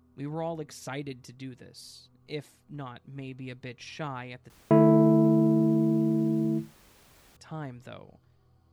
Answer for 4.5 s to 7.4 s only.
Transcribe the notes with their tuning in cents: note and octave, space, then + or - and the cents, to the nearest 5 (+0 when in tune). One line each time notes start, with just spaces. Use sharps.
D#3 -40 A3 +0 E4 +0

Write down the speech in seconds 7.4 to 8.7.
time, though.